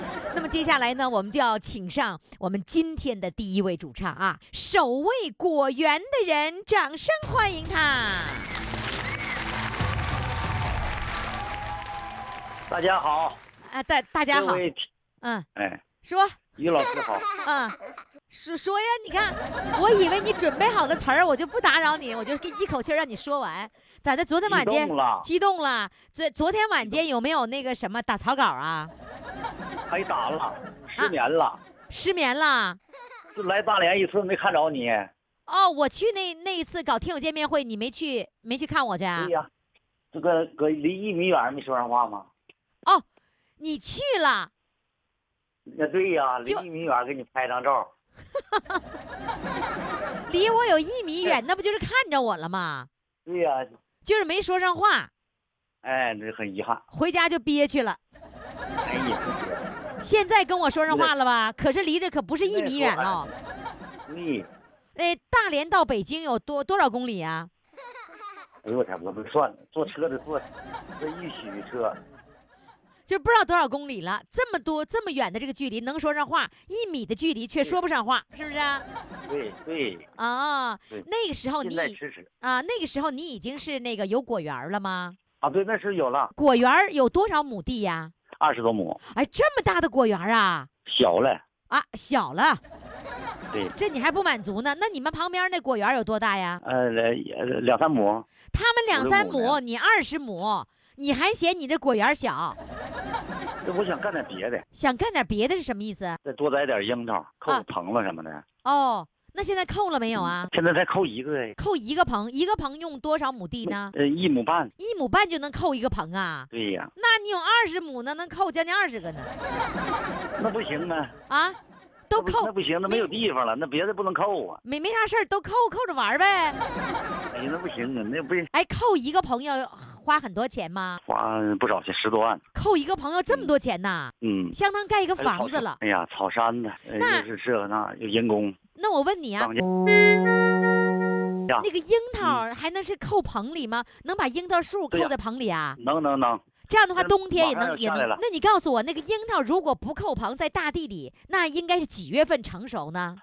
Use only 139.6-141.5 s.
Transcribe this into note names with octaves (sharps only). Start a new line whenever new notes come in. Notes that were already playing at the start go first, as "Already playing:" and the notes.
Already playing: F#3
G#4
A#4
A#4
A#4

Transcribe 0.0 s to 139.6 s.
那么接下来呢，我们就要请上我们今天的第一位主唱啊，守卫果园的人，掌声欢迎他。大家好，啊，大大家好嗯，哎，说，于老师好，嗯，说说呀，你看，我以为你准备好的词儿，我就不打扰你，我就给一口气让你说完。咋的？昨天晚间激动了激动了？昨昨天晚间有没有那个什么打草稿啊？挨打了，失眠了，失眠了？就来大连一次没看着你。哦，我去那那一次搞听友见面会，你没去没去看我去啊对？呀，这个搁离一米远没说上话吗？哦，你去了。那对呀，离一米远给你拍张照。离我有一米远，那不就是看着我了吗？对呀，就是没说上话，哎，这很遗憾。回家就憋屈了。哎呀，现在跟我说上话了吧？可是离的可不是一米远了。对，哎，大连到北京有多多少公里啊？哎呦我天，我没算，坐车的坐这一宿车。就不知道多少公里了。这么多这么远的这个距离，能说上话，一米的距离却说不上话，是不是啊？对对，啊对，那个时候你啊，那个时候你已经是那个有果园了吗？啊，对，那是有了果园有多少亩地呀？二十多亩，哎，这么大的果园啊！小了。啊，小了，对， 这你还不满足呢？那你们旁边那果园有多大呀？呃，两两三亩。他们两三亩亩，你二十亩，你还嫌你的果园小？这我想干点别的，想干点别的是什么意思？再多摘点樱桃、扣个棚子什么的。哦，那现在扣了没有啊？现在才扣一个哎，扣一个棚，一个棚用多少亩地呢？呃，一亩半。一亩半就能扣一个棚啊？对呀，那你有二十亩呢，能扣将近二十个呢？那不行啊，啊，都扣那不行，那没有地方了，那别的不能扣啊。没没啥事儿，都扣扣着玩呗。哎呀，那不行啊，那不哎，扣一个棚要花很多钱吗？花不少钱，十多万。扣一个朋友这么多钱呐？嗯，相当盖一个房子了。哎呀，草山呢，呃那又是这那有人工，那我问你啊，